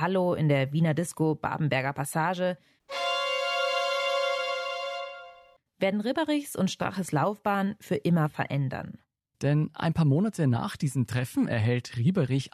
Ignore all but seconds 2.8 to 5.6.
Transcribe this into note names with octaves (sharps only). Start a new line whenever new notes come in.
C5 C#5 F5